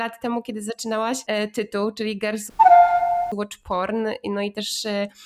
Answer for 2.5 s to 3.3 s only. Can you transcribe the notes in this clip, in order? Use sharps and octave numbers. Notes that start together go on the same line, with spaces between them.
A5
F#5
F5